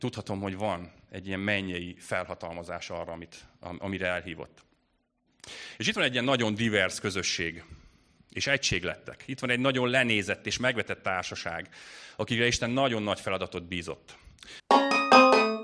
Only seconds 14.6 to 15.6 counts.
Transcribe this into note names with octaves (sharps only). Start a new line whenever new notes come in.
C#4 A#5
D#6
C4 D#6
A3 D#6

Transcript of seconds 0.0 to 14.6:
Tudhatom, hogy van egy ilyen mennyei felhatalmazás arra, amit, amire elhívott. És itt van egy ilyen nagyon divers közösség, és egység lettek. Itt van egy nagyon lenézett és megvetett társaság, akikre Isten nagyon nagy feladatot bízott.